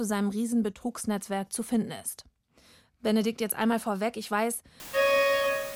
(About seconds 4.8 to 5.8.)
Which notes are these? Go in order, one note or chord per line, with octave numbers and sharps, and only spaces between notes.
C#5 D#5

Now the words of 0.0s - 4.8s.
zu seinem riesen Betrugsnetzwerk zu finden ist. Benedikt, jetzt einmal vorweg. Ich weiß,